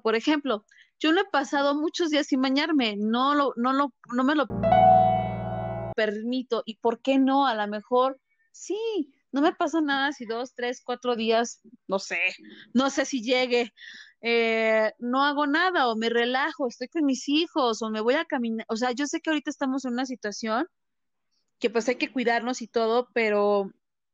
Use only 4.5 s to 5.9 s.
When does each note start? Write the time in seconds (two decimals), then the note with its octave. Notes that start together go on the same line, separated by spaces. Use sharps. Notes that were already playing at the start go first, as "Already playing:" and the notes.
Already playing: A#1 A#2 G3
4.63 E5
4.72 F#5